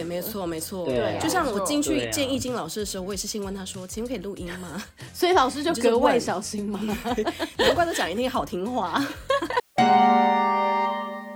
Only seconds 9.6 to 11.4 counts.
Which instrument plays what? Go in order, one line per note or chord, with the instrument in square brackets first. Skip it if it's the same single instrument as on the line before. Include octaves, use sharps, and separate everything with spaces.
[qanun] G#3 A#3 [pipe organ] G4 A#5 C6 [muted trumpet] D5 [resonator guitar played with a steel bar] F#5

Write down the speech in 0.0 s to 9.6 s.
对，没错，没错。对，就像我进去见易经老师的时候，我也是先问他说，请问可以录音吗？所以老师就格外小心嘛。难怪都讲一定好听话。